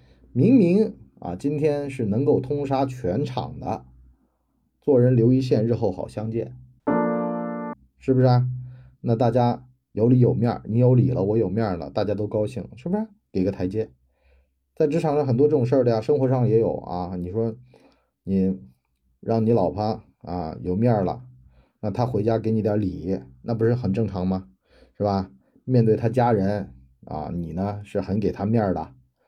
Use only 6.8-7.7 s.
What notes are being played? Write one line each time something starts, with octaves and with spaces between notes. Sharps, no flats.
F3 A#3 D4 A4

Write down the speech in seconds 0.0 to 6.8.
明明啊，今天是能够通杀全场的，做人留一线，日后好相见，